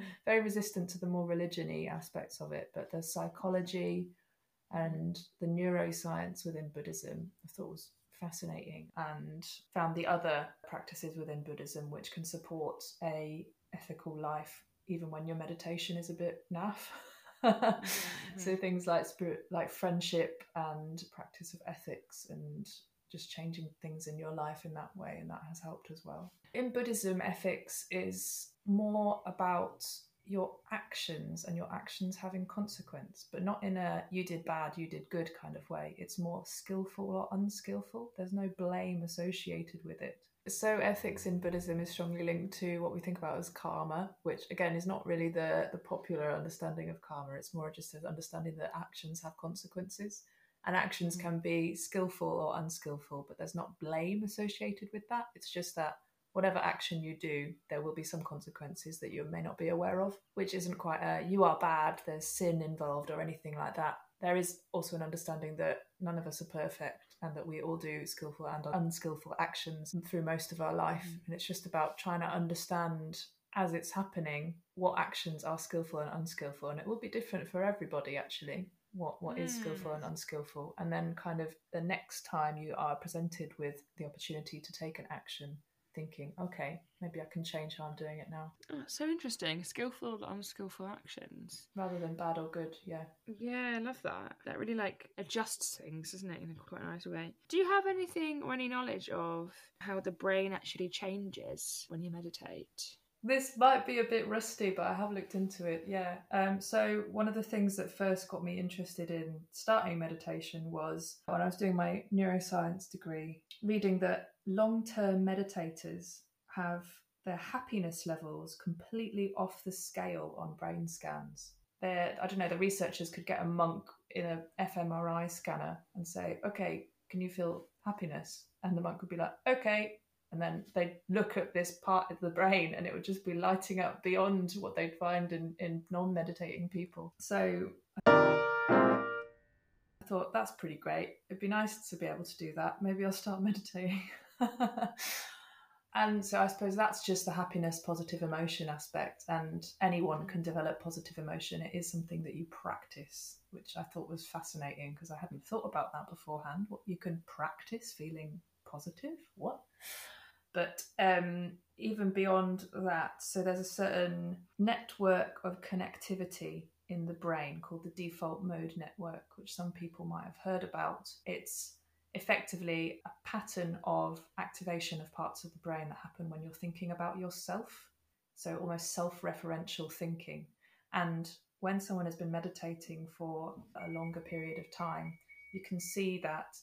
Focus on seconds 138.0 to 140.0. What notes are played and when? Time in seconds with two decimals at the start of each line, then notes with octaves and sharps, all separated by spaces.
138.06 F2 C3 D#3 A#4 D5
138.69 C2 A#2 G#3 C4